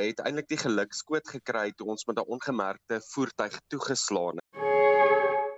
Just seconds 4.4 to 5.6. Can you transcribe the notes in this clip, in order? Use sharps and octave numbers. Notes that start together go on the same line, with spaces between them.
G#4 C#5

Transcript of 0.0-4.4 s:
het eintlik die gelukskoot gekry toe ons met 'n ongemerkte voertuig toegeslaan